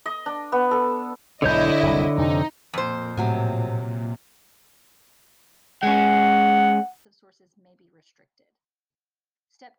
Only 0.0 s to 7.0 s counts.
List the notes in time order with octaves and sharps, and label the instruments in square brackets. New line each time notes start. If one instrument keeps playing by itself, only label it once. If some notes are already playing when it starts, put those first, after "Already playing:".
[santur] D#5
D4
B3
A4
[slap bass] B1 G#2 [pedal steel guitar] D3 C#5 G6 [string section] E4 D#5
[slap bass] F#1 C2
[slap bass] F2 C3 F3 [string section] D#4
[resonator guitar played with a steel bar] F2 C5 [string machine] A#2
[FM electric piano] A2 [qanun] C3 F#3 G#5
[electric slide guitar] G#3 C#4 [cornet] F#5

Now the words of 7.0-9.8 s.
of sources may be restricted. Step